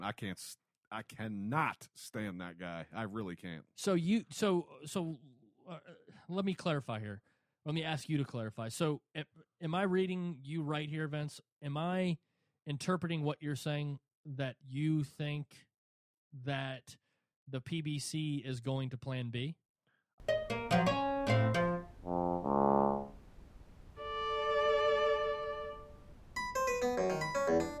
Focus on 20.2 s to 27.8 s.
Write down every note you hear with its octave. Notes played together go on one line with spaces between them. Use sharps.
D#5
A#3
F3 F#3
C#4
A2 C4 F5
F3
F2
C#2
A4 D5
B5
C5
B4
B3
F#2
D#3
B5
C#4
E2
D4